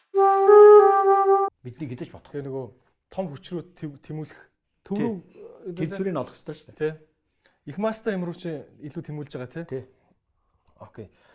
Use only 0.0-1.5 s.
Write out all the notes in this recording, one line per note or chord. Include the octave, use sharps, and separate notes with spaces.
G4
G#4
G4